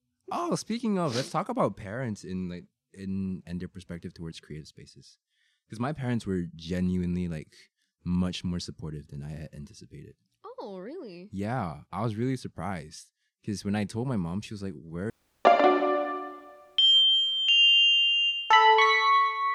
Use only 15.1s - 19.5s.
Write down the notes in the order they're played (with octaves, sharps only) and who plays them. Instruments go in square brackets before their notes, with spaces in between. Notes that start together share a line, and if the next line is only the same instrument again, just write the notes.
[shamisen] C#5 F5 [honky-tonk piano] D5
[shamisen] D4 F#4
[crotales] G7
F7
[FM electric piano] A4 B5
C#6 B6